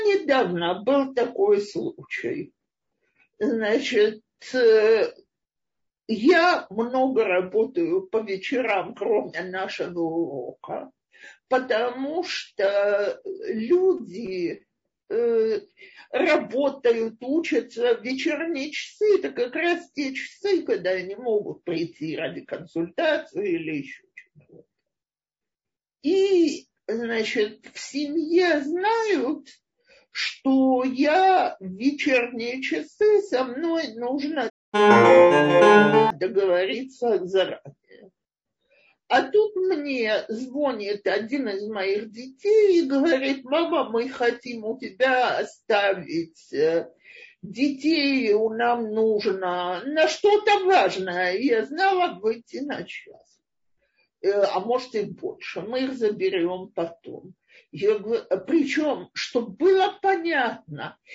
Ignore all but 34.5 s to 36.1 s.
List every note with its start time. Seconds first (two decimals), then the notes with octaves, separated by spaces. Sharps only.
34.74 G#3
34.90 A#2
35.04 F3
35.30 D3
35.48 F3
35.61 G#3
35.77 D3
35.92 A3